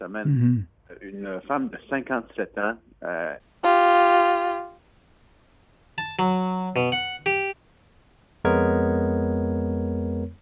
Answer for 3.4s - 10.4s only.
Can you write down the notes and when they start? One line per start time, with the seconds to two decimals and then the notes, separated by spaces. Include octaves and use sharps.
3.64 F4 G4
5.98 A5
6.19 F#3
6.76 B2
6.92 F#5
7.26 G4
8.44 F2 G#3 B3 A#4 C#5 G#6